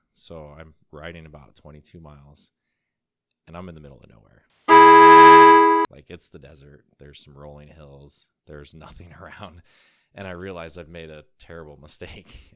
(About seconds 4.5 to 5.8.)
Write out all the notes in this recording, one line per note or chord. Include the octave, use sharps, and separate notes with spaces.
E4 G#4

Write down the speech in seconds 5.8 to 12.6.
Like it's the desert. There's some rolling hills. There's nothing around, and I realize I've made a terrible mistake.